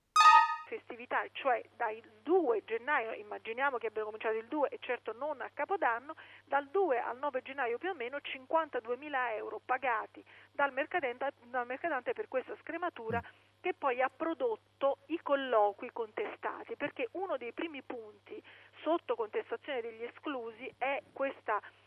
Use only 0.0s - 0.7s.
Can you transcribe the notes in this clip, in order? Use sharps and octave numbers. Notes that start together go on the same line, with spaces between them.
A5 A#5 D#6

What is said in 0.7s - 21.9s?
festività, cioè dal 2 gennaio, immaginiamo che abbiano cominciato il 2 e certo non a Capodanno, dal 2 al 9 gennaio più o meno 52 mila euro pagati dal mercadante, dal mercadante per questa scrematura che poi ha prodotto i colloqui contestati, perché uno dei primi punti sotto contestazione degli esclusi è questa